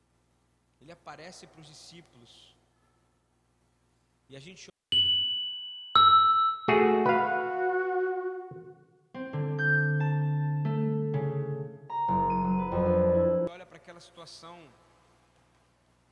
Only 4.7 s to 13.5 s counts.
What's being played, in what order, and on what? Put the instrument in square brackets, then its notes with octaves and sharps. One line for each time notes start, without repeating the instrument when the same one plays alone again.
[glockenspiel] F#7
E6
[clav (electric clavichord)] A3 F#4 G#4
[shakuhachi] F#4 [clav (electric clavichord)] B4 F5
[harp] C4
D3
G6
A5
A3
C#3
A#5
F#1
D#7
F#3
B4
F2
D4
E4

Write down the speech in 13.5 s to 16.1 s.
olha para aquela situação,